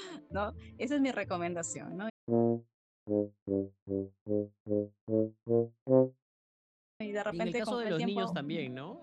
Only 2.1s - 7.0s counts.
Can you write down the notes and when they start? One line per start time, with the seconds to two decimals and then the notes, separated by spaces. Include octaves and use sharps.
2.29 A#2
3.09 G#2
3.49 G2
3.89 G2
4.28 G#2
4.68 G#2
5.09 A2
5.48 A#2
5.89 C3